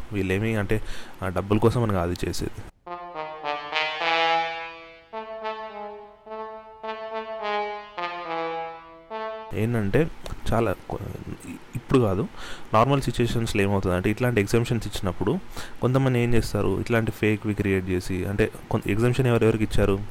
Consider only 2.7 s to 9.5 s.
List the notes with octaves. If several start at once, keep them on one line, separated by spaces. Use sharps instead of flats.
F3
D#3
D3
D#3
E3
A3
A3
G#3
A3
A3
A3
G#3
F3
E3
A3